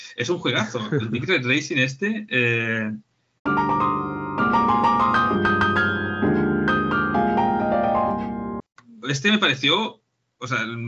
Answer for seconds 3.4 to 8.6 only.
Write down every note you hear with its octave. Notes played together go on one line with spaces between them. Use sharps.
D2 D3 G3 D6 F6
A#5 D6
A#5 D6
C6 D#6
C2 A#2 G#3 D6 F6
A#5 D6
G#5 C6
A#5 D6
C6 D#6
D#6 G6
G2 F3 G#3
D#6 G6
D#6 G6
F6 G#6
D#2 D3 F3 G#3
D#6 G6
D6 F6
C2 A#2 F3 G#3 F5 G#5
G5 A#5
D#5 G5
D5 F5
D#5 G5
G#5 C6
C2 A#2 G3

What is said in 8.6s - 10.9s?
este me pareció, o sea,